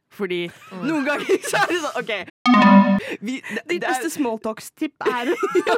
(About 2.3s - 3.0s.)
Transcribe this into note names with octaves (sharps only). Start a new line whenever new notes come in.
B3
G#3
G3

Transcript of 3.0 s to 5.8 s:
vi, det, Ditt beste smalltalks-tipp er å